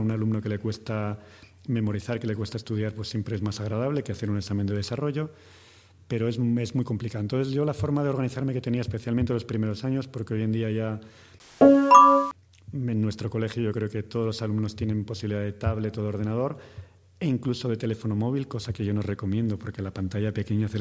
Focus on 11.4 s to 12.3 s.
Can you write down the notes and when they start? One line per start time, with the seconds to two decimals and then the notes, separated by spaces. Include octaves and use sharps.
11.61 C#4
11.91 B5 D6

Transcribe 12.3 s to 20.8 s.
en nuestro colegio yo creo que todos los alumnos tienen posibilidad de tablet o de ordenador e incluso de teléfono móvil, cosa que yo no recomiendo porque la pantalla pequeña hacer